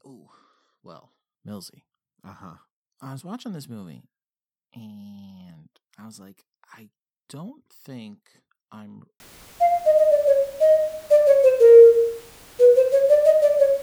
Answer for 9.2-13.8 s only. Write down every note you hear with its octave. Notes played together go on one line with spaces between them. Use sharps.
F5
D#5
D#5
D5
C#5
D#5
D5
C#5
C5
A#4
B4
C5
C#5
D5
D#5
D5
C#5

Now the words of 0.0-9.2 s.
Oh, Well, Millsy. Uh huh. I was watching this movie and I was like, I don't think I'm